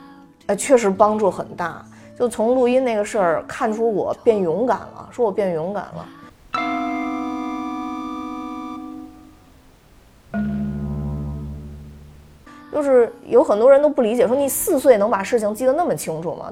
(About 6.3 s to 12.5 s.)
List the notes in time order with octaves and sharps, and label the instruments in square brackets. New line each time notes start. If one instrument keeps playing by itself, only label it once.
[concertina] B3 D6 [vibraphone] C4 D#4 [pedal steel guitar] F5 E6
[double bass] D2 [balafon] G#3